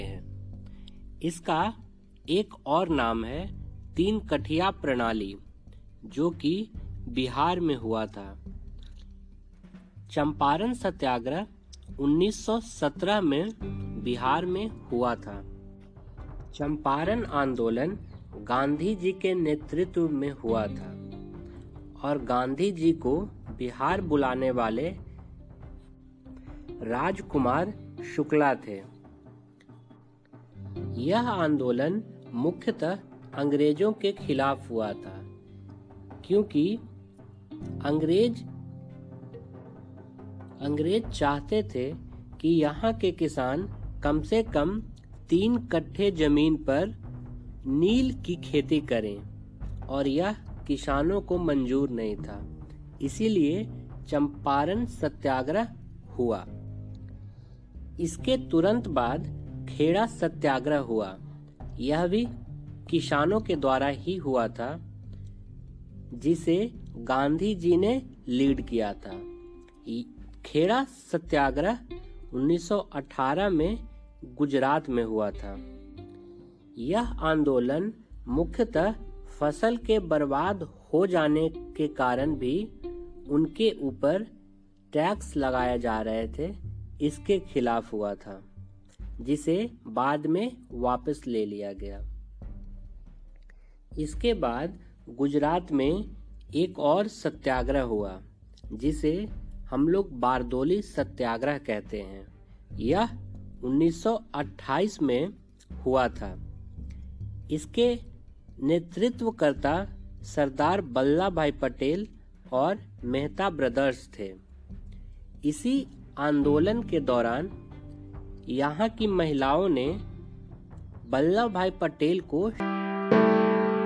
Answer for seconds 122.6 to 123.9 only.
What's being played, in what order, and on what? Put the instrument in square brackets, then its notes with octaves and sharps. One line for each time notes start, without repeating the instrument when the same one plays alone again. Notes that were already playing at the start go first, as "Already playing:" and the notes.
Already playing: [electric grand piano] G3 E4 G4
[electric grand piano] G3 E4 G4 [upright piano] A3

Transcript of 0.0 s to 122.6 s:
हैं। इसका एक और नाम है तीन कठिया प्रणाली, जो कि बिहार में हुआ था। चंपारण सत्याग्रह 1917 में बिहार में हुआ था। चंपारण आंदोलन गांधी जी के नेतृत्व में हुआ था और गांधी जी को बिहार बुलाने वाले राजकुमार शुक्ला थे। यह आंदोलन मुख्यतः अंग्रेज़ों के खिलाफ हुआ था, क्योंकि अंग्रेज़ अंग्रेज़ चाहते थे कि यहाँ के किसान कम से कम तीन कट्ठे ज़मीन पर नील की खेती करें, और यह किसानों को मंजूर नहीं था। इसीलिए चंपारण सत्याग्रह हुआ। इसके तुरंत बाद खेड़ा सत्याग्रह हुआ। यह भी किसानों के द्वारा ही हुआ था, जिसे गांधी जी ने लीड किया था। खेड़ा सत्याग्रह 1918 में गुजरात में हुआ था। यह आंदोलन मुख्यतः फ़सल के बर्बाद हो जाने के कारण भी उनके ऊपर टैक्स लगाए जा रहे थे, इसके खिलाफ हुआ था, जिसे बाद में वापस ले लिया गया। इसके बाद गुजरात में एक और सत्याग्रह हुआ, जिसे हम लोग बारदोली सत्याग्रह कहते हैं। यह 1928 में हुआ था। इसके नेतृत्वकर्ता सरदार वल्लभ भाई पटेल और मेहता ब्रदर्स थे। इसी आंदोलन के दौरान यहाँ की महिलाओं ने वल्लभ भाई पटेल को